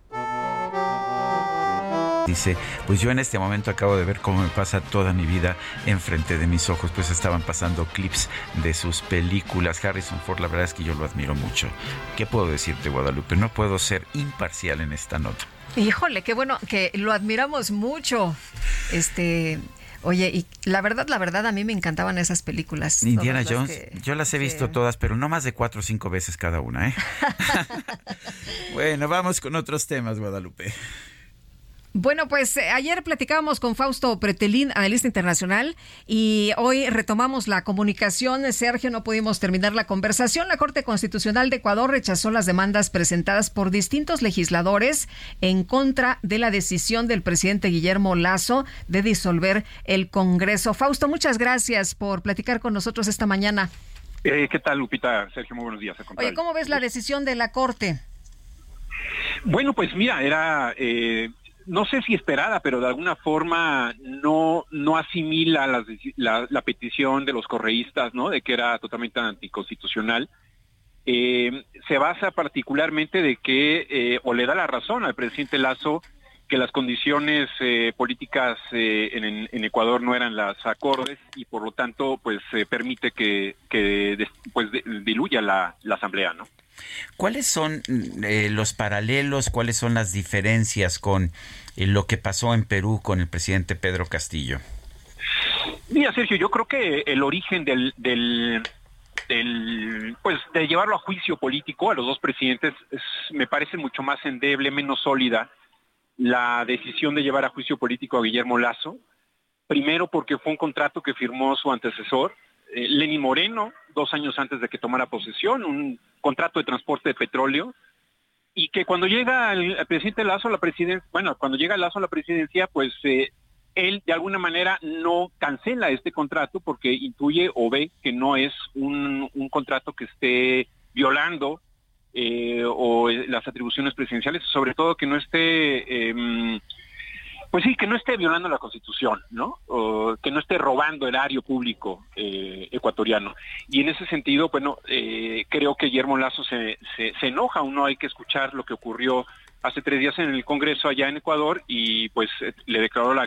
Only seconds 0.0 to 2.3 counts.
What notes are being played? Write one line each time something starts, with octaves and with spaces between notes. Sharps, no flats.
B2 A4
B2
F#3
F#3
F#3 G4
B2
B2
F#3
E3
E3
F#2
G3
E3 E4